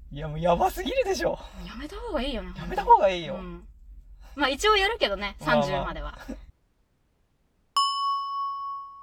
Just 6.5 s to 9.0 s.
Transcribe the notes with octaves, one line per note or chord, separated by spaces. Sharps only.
C#6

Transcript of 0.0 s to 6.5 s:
いや、もうやばすぎるでしょ。やめた方がいいよね。やめた方がいいよ。うん。まあ一応やるけどね、まあまあ30までは。